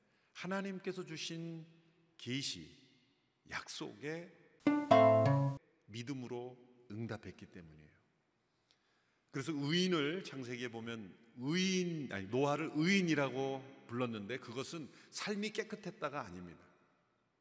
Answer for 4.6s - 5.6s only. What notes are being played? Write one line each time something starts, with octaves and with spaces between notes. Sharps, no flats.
D4
A2 A3 C4 E5 F5 B5
C#3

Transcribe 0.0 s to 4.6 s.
하나님께서 주신 계시, 약속에